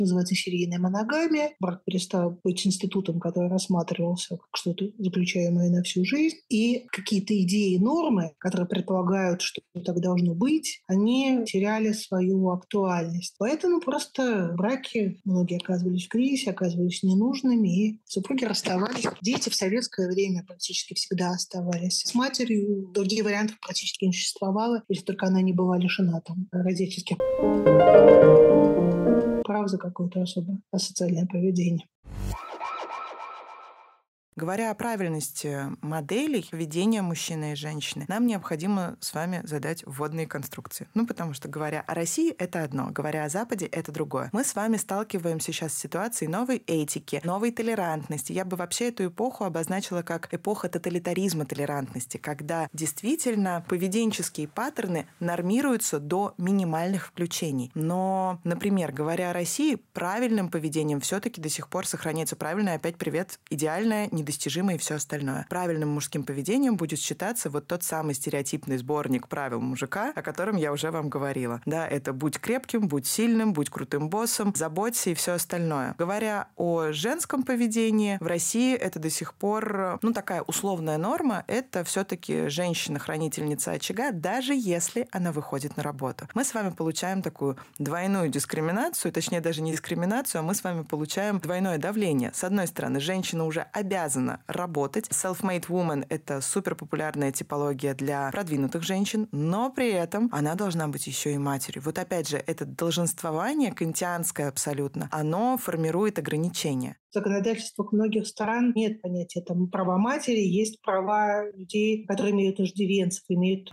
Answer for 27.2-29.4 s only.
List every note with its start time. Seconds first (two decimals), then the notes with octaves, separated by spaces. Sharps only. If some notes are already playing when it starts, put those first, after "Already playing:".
Already playing: C5
27.38 G#3 D4
27.66 D#3 C5
27.79 F5
27.87 D#5
27.94 G#3 D4 A#4 D5
28.08 C5
28.22 D#3 A#4 D5
28.50 G#3 D4
28.77 F3
29.05 A#3 D#4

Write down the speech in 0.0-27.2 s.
называется серийная моногамия. Брак перестал быть институтом, который рассматривался как что-то заключаемое на всю жизнь. И какие-то идеи, нормы, которые предполагают, что так должно быть, они теряли свою актуальность. Поэтому просто браки многие оказывались в кризисе, оказывались ненужными, и супруги расставались. Дети в советское время практически всегда оставались с матерью. Другие варианты практически не существовало, если только она не была лишена там, родительских